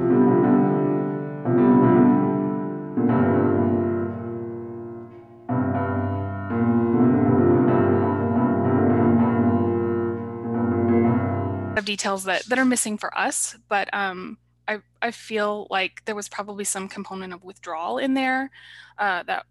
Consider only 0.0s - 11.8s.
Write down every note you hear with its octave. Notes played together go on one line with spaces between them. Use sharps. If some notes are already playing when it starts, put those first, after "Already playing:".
Already playing: C3 F3
D3 G3
C3 F3
D3 G3
C3 F3
D3 G3
D3 G3
C3 F3
D3 G3
A#2 D3
G2 C3
G2
G2
A#2
G2 C3
G2
A#2
D3
G2 C3
A#2 D3
G2 C3
C3 F3
G2 C3
G2 C3
A#2
G2
A#2
G2 C3
G2 C3
A#2 D3
A#2
G2
A#2
G2
A#2
A#2
G2
A#2
A#2
G2 C3